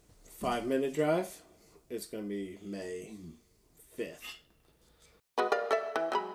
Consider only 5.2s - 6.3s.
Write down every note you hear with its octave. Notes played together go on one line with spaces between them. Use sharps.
G#3 F#4 B4
A#4 D5 F5
A4 D5 E5
E3
F#3 G#3 B5